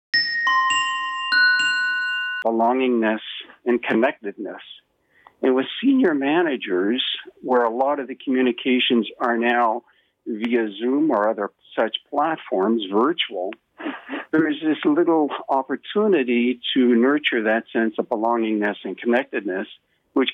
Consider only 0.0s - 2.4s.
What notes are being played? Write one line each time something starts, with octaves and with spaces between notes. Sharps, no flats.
A#6
C6
F7
F#6
F7